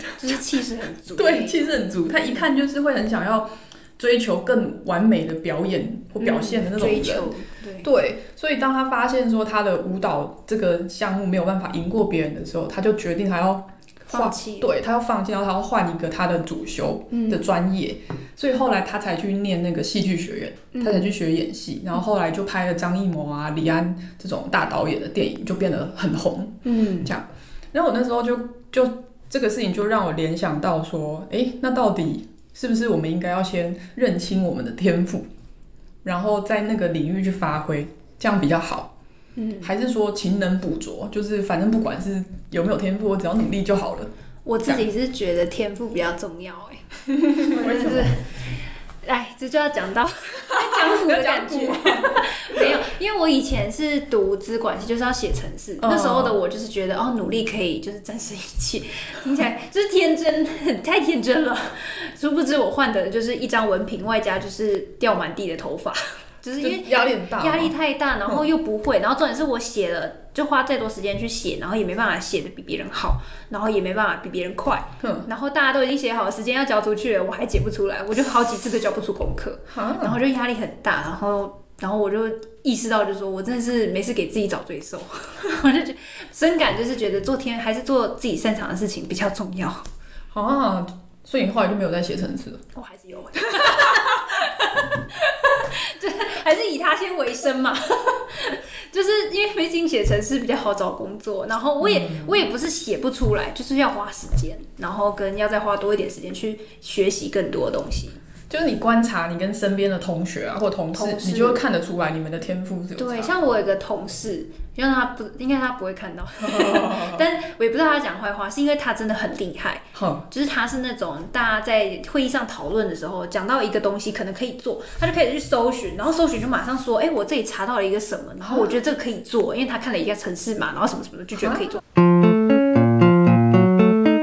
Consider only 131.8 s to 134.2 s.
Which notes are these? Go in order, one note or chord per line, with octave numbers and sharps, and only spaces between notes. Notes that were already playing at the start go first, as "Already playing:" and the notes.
F3
A3
C#4
A#2
F3
A#2
F#3
A3
D#4